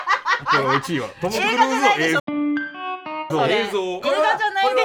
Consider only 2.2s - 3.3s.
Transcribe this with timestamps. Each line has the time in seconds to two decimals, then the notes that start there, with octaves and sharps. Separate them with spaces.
2.28 D4
2.57 G6
2.74 F#4
3.06 D#4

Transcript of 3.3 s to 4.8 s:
しょそれ。映像。映画じゃないでしょ。